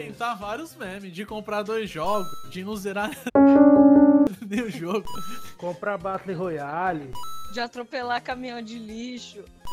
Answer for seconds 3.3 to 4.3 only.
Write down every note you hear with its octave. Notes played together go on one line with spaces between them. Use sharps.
C#4
D4
C#4
D4